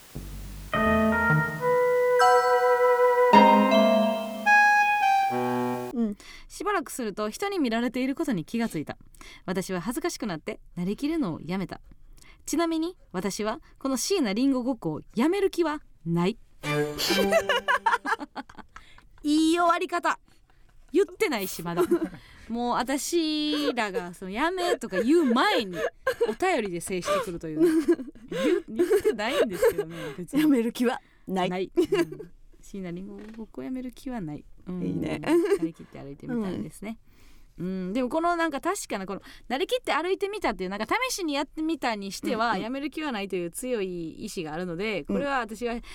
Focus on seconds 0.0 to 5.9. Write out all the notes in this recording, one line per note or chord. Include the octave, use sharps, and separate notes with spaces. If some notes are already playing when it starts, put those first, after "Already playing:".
G1
E1 A3 D#5
E2
A#4
D#3
B4
F#5 E6 G6
G#3 C4 C5 D#5 A#5
A#3 E5 G7
G#5
G5
B2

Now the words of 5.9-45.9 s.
うん。しばらくすると人に見られていることに気がついた。私は恥ずかしくなってなりきるのをやめた。ちなみに私はこの椎名林檎ごっこをやめる気はない。いい終わり方言ってないしまだ。もう私らがそのやめとか言う前にお便りで制してくるという。ね、言言ってないんですけどね別に。やめる気はない。ない。うん。椎名林檎ごっこやめる気はない。うん。いいね。なりきって歩いてみたいですね。うん、でもこのなんか確かなこのなりきって歩いてみたっていうなんか試しにやってみたにしてはやめる気はないという強い意志があるのでこれは私は